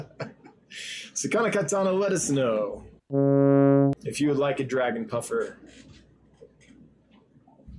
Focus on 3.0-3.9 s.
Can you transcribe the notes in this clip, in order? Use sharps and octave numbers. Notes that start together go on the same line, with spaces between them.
C#3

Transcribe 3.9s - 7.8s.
if you would like a Dragon Puffer.